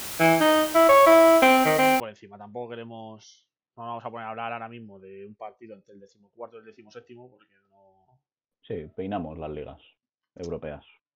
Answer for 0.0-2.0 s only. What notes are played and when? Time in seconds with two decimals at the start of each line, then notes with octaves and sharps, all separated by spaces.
0.20 E3
0.41 D#4
0.75 E4
0.89 C#5
1.07 E4
1.42 C4
1.65 D#3
1.79 C4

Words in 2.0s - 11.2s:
por encima, tampoco queremos. No nos vamos a poner a hablar ahora mismo de un partido entre el decimocuarto y el decimoséptimo, porque no. Sí, peinamos las ligas europeas.